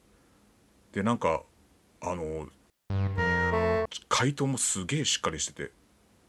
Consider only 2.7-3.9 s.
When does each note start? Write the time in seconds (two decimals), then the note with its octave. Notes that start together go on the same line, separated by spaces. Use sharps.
2.90 G2
3.18 F2 A#4
3.52 A3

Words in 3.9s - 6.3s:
回答もすげえしっかりしてて。